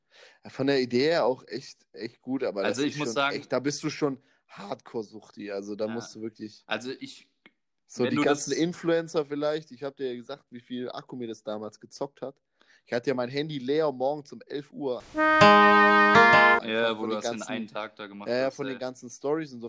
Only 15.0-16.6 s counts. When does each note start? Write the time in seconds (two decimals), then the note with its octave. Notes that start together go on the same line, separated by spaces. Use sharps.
15.17 D#4
15.41 G#3
16.15 A#3 F4
16.33 G#3